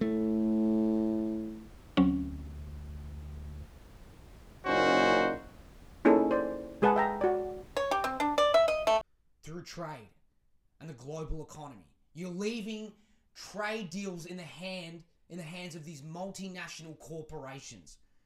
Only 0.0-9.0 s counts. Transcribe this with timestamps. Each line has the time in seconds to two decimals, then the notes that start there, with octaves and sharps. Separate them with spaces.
0.01 A2 A3
1.97 D2 F#3 C4 C#4
4.66 F#1 A#2 C#4 D#4 F#4 C5
6.05 A#3 C#4 D#4 E4 G#4 A4
6.31 C5 D5
6.82 G#3 G#4 B4 F#5 A5
6.96 E5 G5 A#5
7.21 F#4 D5
7.77 C#5
7.91 G4
8.04 C4
8.20 D4
8.38 D5
8.54 E5
8.68 D#5
8.87 A3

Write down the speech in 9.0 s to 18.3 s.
through trade and the global economy. You're leaving trade deals in the hand in the hands of these multinational corporations.